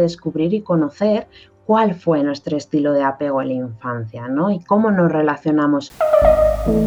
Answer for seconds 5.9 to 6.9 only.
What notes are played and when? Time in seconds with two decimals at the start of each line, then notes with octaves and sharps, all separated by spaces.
6.01 D#5
6.13 D5
6.22 G#1 D#5
6.66 E3 A3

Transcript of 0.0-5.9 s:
descubrir y conocer cuál fue nuestro estilo de apego en la infancia, ¿no? Y cómo nos relacionamos